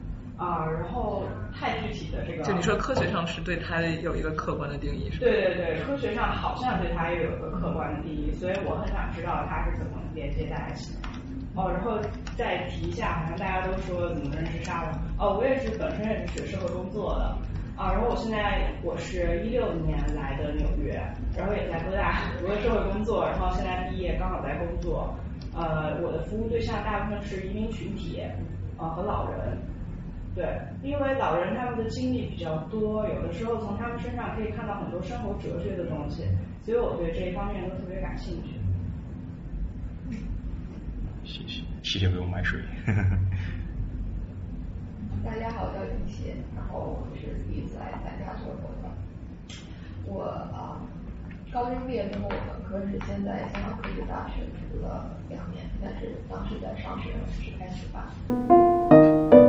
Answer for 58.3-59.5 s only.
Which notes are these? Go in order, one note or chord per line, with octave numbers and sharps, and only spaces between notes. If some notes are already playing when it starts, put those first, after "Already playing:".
Already playing: B3
F4
D#3 D#5
B3 D5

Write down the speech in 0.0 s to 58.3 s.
啊、然后太具体的这个，就你说科学上是对它有一个客观的定义，是吧？对对对，科学上好像对它也有一个客观的定义，所以我很想知道它是怎么连接在一起的。哦，然后再提一下，好像大家都说怎么认识沙龙。哦，我也是本身也是学社会工作的啊，然后我现在我是一六年来的纽约，然后也在哥大 读的社会工作，然后现在毕业刚好在工作。呃，我的服务对象大部分是移民群体，呃和老人。对，因为老人他们的经历比较多，有的时候从他们身上可以看到很多生活哲学的东西，所以我对这一方面都特别感兴趣。谢谢谢谢给我买水。大家好，我叫林奇，然后我是第一次来参加这个活动。我啊、高中毕业之后，我本科是先在香港科技大学读了两年，但是当时在上学是开始吧，